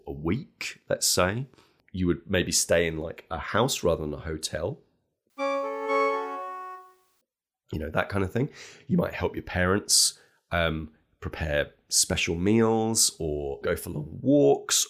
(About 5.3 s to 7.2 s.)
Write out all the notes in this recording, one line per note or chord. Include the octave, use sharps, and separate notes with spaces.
C#4 D6
A4
C#4 C#6
F#4